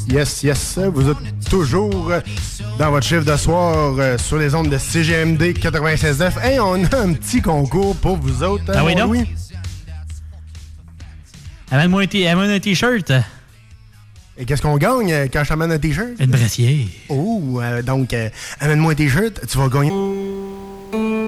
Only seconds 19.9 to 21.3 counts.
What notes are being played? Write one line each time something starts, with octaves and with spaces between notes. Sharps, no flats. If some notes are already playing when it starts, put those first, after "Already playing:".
Already playing: G3
A3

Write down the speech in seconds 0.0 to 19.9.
Yes, yes, vous êtes toujours dans votre chiffre de soir euh, sur les ondes de CGMD 96.9. Hey, on a un petit concours pour vous autres. hein, Ah oui? Amène-moi un, t- amène un t-shirt. Et qu'est-ce qu'on gagne euh, quand je t'amène un t-shirt? Une brassière. Oh, euh, donc, euh, amène-moi un t-shirt, tu vas gagner